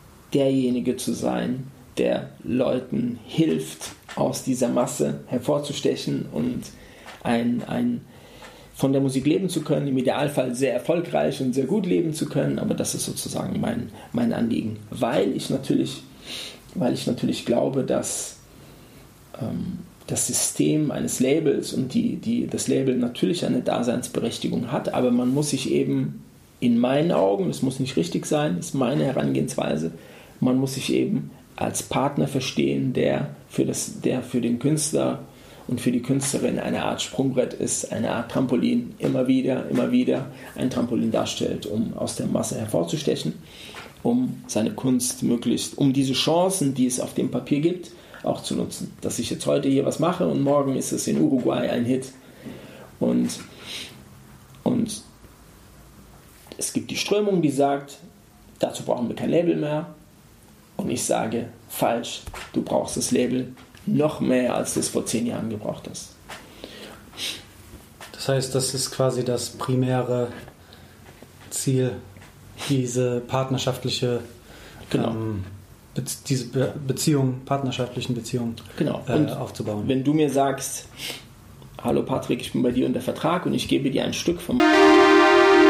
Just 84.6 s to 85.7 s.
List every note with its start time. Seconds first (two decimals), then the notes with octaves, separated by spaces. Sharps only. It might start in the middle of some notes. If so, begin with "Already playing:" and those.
Already playing: D#4 F4
84.73 G4
84.82 F4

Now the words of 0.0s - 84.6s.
derjenige zu sein, der Leuten hilft, aus dieser Masse hervorzustechen und ein, ein, von der Musik leben zu können, im Idealfall sehr erfolgreich und sehr gut leben zu können, aber das ist sozusagen mein, mein Anliegen, weil ich natürlich, weil ich natürlich glaube, dass ähm, das System eines Labels und die, die, das Label natürlich eine Daseinsberechtigung hat, aber man muss sich eben in meinen Augen, das muss nicht richtig sein, ist meine Herangehensweise, man muss sich eben als Partner verstehen, der für, das, der für den Künstler und für die Künstlerin eine Art Sprungbrett ist, eine Art Trampolin, immer wieder, immer wieder ein Trampolin darstellt, um aus der Masse hervorzustechen, um seine Kunst möglichst, um diese Chancen, die es auf dem Papier gibt, auch zu nutzen. Dass ich jetzt heute hier was mache und morgen ist es in Uruguay ein Hit. Und, und es gibt die Strömung, die sagt, dazu brauchen wir kein Label mehr. Und ich sage, falsch, du brauchst das Label noch mehr, als du es vor zehn Jahren gebraucht hast. Das heißt, das ist quasi das primäre Ziel, diese partnerschaftliche genau. ähm, Be diese Be Beziehung, partnerschaftlichen Beziehungen genau. äh, aufzubauen. Wenn du mir sagst, hallo Patrick, ich bin bei dir unter Vertrag und ich gebe dir ein Stück von